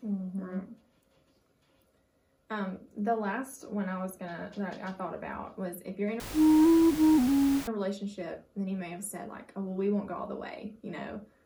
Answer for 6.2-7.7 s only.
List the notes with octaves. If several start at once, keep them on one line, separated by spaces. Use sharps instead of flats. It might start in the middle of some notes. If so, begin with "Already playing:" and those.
D#4
E4
C#4
D#4
B3
C#4